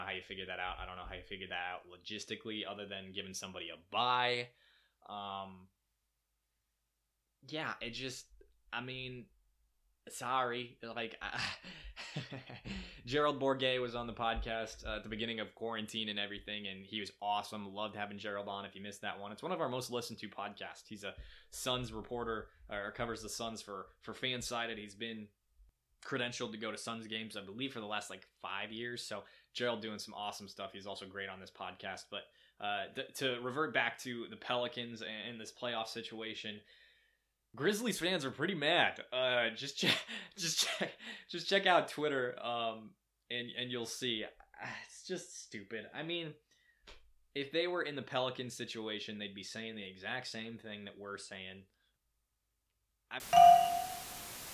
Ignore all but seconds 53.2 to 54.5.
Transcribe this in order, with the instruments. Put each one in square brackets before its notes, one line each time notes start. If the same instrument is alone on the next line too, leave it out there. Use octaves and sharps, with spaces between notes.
[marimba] F5 F#5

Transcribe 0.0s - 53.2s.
how you figure that out. I don't know how you figure that out logistically, other than giving somebody a buy. Um, yeah, it just. I mean, sorry. Like, Gerald Bourguet was on the podcast uh, at the beginning of quarantine and everything, and he was awesome. Loved having Gerald on. If you missed that one, it's one of our most listened to podcasts. He's a Suns reporter, or covers the Suns for for Fansided. He's been credentialed to go to Suns games, I believe, for the last like five years. So Gerald doing some awesome stuff. He's also great on this podcast. But uh, th- to revert back to the Pelicans and, and this playoff situation, Grizzlies fans are pretty mad. Uh, just check, just check, just check out Twitter, um, and and you'll see. It's just stupid. I mean, if they were in the Pelican situation, they'd be saying the exact same thing that we're saying. I